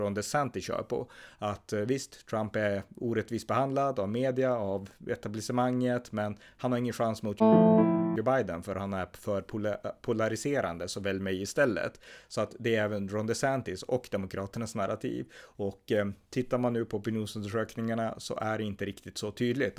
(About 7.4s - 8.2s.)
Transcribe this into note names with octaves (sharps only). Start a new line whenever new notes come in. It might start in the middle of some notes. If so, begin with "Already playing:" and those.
Already playing: A2 A3
F3
E4